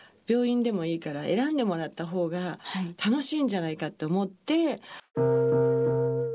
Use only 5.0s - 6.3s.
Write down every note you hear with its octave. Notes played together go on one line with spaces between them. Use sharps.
C3 A#4
C3
C3